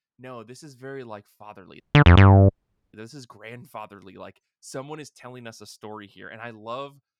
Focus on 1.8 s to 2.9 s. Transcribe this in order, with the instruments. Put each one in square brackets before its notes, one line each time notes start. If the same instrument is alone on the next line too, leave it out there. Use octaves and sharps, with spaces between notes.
[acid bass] D3
F2
G2